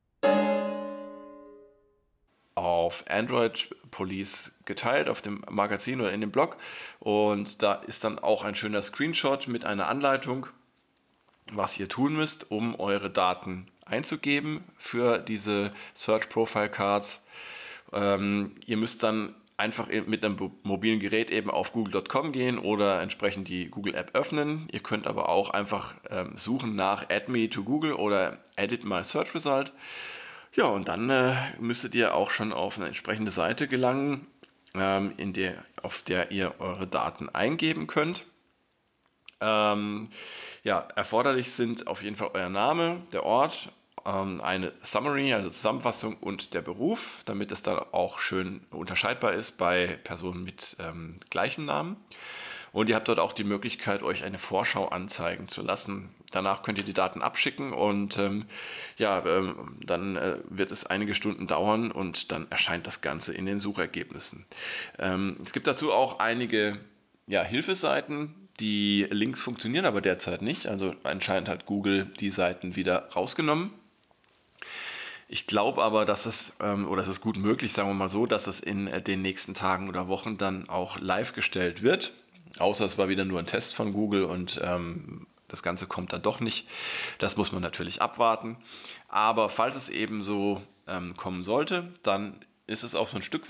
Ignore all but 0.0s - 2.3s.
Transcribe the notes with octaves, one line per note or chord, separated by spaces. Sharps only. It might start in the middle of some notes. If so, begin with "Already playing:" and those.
G#3 D4 G#4 C#5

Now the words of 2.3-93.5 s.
auf Android Police geteilt, auf dem Magazin oder in dem Blog. Und da ist dann auch ein schöner Screenshot mit einer Anleitung, was ihr tun müsst, um eure Daten einzugeben für diese Search Profile Cards. Ähm, ihr müsst dann einfach mit einem mobilen Gerät eben auf google.com gehen oder entsprechend die Google App öffnen. Ihr könnt aber auch einfach ähm, suchen nach Add Me to Google oder Edit My Search Result. Ja, und dann äh, müsstet ihr auch schon auf eine entsprechende Seite gelangen, ähm, in der, auf der ihr eure Daten eingeben könnt. Ähm, ja, erforderlich sind auf jeden Fall euer Name, der Ort, ähm, eine Summary, also Zusammenfassung und der Beruf, damit es dann auch schön unterscheidbar ist bei Personen mit ähm, gleichem Namen. Und ihr habt dort auch die Möglichkeit, euch eine Vorschau anzeigen zu lassen. Danach könnt ihr die Daten abschicken und ähm, ja, ähm, dann äh, wird es einige Stunden dauern und dann erscheint das Ganze in den Suchergebnissen. Ähm, es gibt dazu auch einige ja, Hilfeseiten, die Links funktionieren aber derzeit nicht. Also anscheinend hat Google die Seiten wieder rausgenommen. Ich glaube aber, dass es, ähm, oder es ist gut möglich, sagen wir mal so, dass es in äh, den nächsten Tagen oder Wochen dann auch live gestellt wird. Außer es war wieder nur ein Test von Google und ähm, das Ganze kommt dann doch nicht. Das muss man natürlich abwarten. Aber falls es eben so ähm, kommen sollte, dann ist es auch so ein Stück